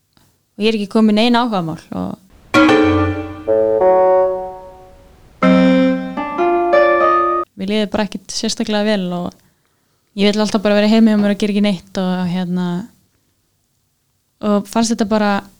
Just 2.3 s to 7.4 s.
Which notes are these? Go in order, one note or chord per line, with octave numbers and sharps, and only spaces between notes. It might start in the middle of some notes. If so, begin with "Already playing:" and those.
B3 C#4 D#4
D4 G#4 A4 C5 G5
F#2
A2
F#3
F#3 C4
D4
F4
D5
D#5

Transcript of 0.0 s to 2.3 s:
og ég er ekki komin einn áhugamál og